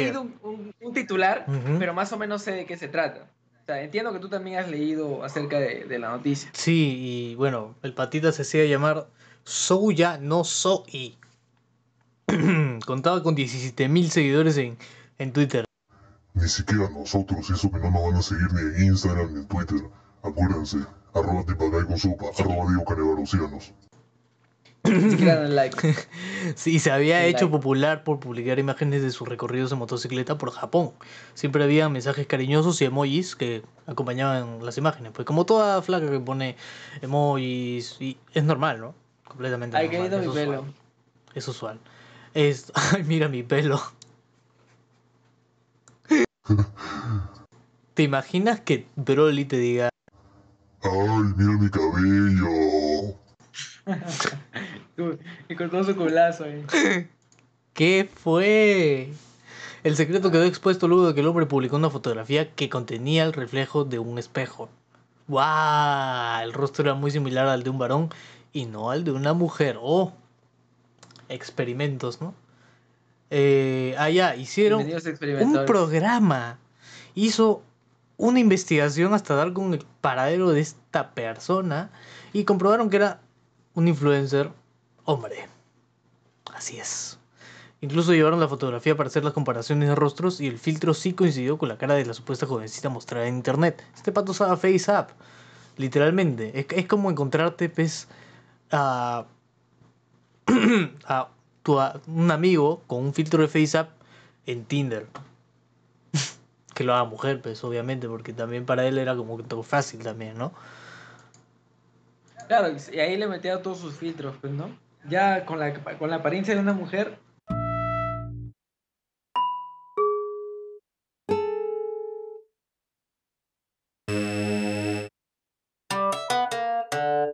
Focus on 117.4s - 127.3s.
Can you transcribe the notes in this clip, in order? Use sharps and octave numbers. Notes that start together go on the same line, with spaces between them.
A#1 E5
B5
G#4
G#4 A4
G#2 E7
G3
E5
B3
A#3
D3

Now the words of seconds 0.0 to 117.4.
leído un, un- un titular, pero más o menos sé de qué se trata. O sea, entiendo que tú también has leído acerca de, de la noticia. Sí, y bueno, el patita se hacía llamar Souya no Soi. Contaba con 17.000 seguidores en, en Twitter. Ni siquiera nosotros. Y eso que no nos van a seguir ni en Instagram ni en Twitter. Acuérdense. Arroba Tipacay con sopa. Arroba Diego dan like. Sí, se había hecho like. popular por publicar imágenes de sus recorridos en motocicleta por Japón. Siempre había mensajes cariñosos y emojis que acompañaban las imágenes. Pues como toda flaca que pone emojis, y es normal, ¿no? Completamente Ay, normal. qué lindo es mi usual. pelo. Es usual. Es... Ay, mira mi pelo. ¿Te imaginas que Broly te diga, Ay, mira mi cabello. Y con todo su culazo ahí. ¿qué fue? El secreto quedó expuesto luego de que el hombre publicó una fotografía que contenía el reflejo de un espejo. ¡Wow! El rostro era muy similar al de un varón y no al de una mujer. ¡Oh! Experimentos, ¿no? Eh, ya, hicieron un programa. Hizo una investigación hasta dar con el paradero de esta persona y comprobaron que era un influencer hombre. Así es. Incluso llevaron la fotografía para hacer las comparaciones de rostros y el filtro sí coincidió con la cara de la supuesta jovencita mostrada en internet. Este pato usaba FaceApp, literalmente. Es, es como encontrarte, pues, a, a tu a- un amigo con un filtro de FaceApp en Tinder. que lo haga mujer, pues, obviamente, porque también para él era como que todo fácil también, ¿no? Claro, y ahí le metía todos sus filtros, pues, ¿no? Ya con la, con la apariencia de una mujer,